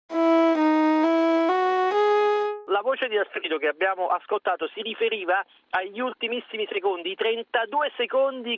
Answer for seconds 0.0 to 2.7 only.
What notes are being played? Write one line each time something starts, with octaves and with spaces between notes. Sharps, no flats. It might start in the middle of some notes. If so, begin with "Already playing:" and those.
E4
D#4
E4
F#4
G#4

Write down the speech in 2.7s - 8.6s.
La voce di Alfredo che abbiamo ascoltato si riferiva agli ultimissimi secondi, i 32 secondi